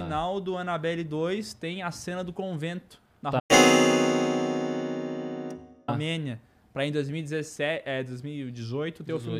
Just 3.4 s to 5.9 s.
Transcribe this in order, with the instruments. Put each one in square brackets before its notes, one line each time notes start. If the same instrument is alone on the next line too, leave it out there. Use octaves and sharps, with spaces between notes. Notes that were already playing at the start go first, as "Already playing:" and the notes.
[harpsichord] D#3 F#3 B3 C4 G#4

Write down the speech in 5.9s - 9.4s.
Romênia. Pra em 2017, é, 2018 ter o filme 18.